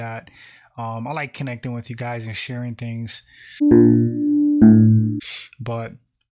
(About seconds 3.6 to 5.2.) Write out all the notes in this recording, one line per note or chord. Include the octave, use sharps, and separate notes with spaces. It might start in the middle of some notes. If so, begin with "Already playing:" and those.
Already playing: D4
A#2
A2